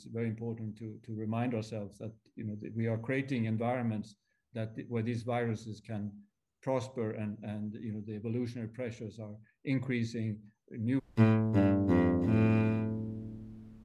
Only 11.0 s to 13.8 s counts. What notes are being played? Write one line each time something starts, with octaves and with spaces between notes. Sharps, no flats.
A2
G2
F2
A2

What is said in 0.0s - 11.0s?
very important to, to remind ourselves that you know that we are creating environments that where these viruses can prosper and, and you know the evolutionary pressures are increasing, new